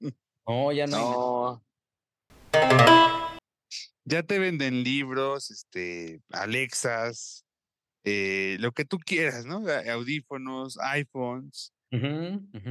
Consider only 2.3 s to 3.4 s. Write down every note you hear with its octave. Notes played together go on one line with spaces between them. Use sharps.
D#3
C4
C3
A#2
E4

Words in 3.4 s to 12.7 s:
ya te venden libros, este, Alexas, eh, lo que tú quieras, ¿no? Audífonos, iPhones.